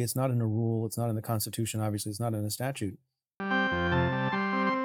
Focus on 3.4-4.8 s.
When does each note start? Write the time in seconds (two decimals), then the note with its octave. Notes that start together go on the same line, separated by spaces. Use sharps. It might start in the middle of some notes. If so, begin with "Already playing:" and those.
Already playing: G3
3.51 C4 G5
3.72 F2
3.92 C3 A5
4.12 G3
4.32 G3 C6
4.53 C4
4.67 C6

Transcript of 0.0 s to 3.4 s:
It's not in a rule. It's not in the Constitution. Obviously, it's not in a statute.